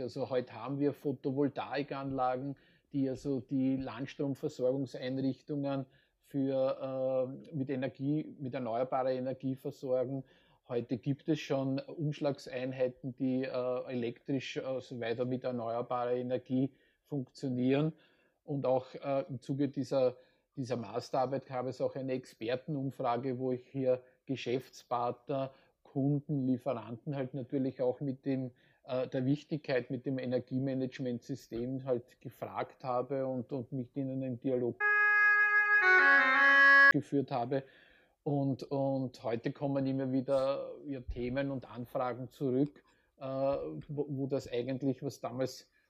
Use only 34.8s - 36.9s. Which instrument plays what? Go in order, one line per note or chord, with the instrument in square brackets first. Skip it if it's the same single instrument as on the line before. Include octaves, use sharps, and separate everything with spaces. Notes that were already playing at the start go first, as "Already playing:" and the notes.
Already playing: [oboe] G#4
F#4
C#4
C4
C#4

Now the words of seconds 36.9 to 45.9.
geführt habe. Und, und heute kommen immer wieder ja, Themen und Anfragen zurück, äh, wo, wo das eigentlich, was damals